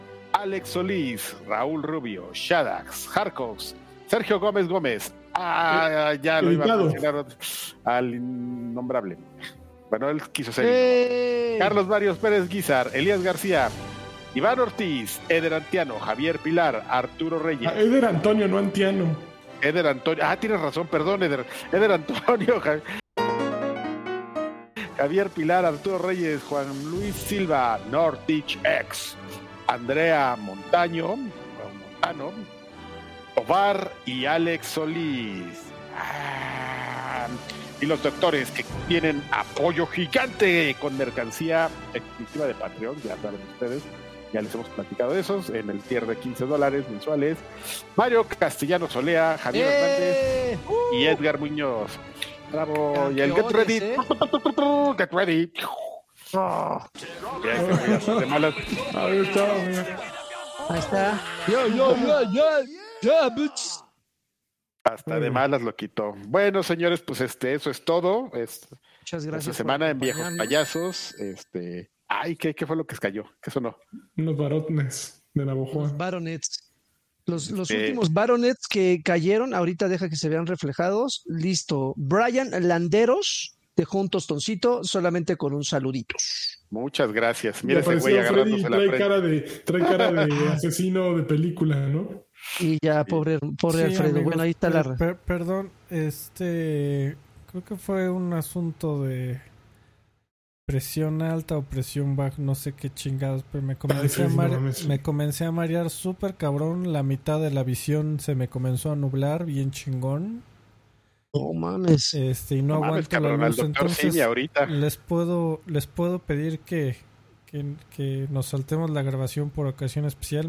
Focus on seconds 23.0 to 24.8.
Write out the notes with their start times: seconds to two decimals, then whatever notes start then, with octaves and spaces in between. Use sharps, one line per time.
23.17 A#2 G#3 A#4 A#5
23.28 A#4
23.39 C#4 C#5
23.51 D#5
23.61 C#4 C#5
23.76 F#5
23.84 D#4 D#5
24.06 F#4 F#5
24.35 D#4 D#5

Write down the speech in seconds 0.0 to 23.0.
Alex Solís, Raúl Rubio, Shadax, Harcox, Sergio Gómez Gómez. Ah, ya lo iba a mencionar al innombrable. Bueno, él quiso ser. eh, Carlos Varios Pérez Guizar, Elías García, Iván Ortiz, Eder Antiano, Javier Pilar, Arturo Reyes. Ah, Eder Antonio, no Antiano. Eder Antonio, ah, tienes razón, perdón, Eder, Eder Antonio, Ja-